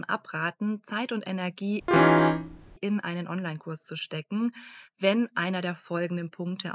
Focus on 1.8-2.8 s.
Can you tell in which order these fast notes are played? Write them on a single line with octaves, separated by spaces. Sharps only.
F4 G4 E3 C#4 D#4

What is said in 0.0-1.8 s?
abraten, Zeit und Energie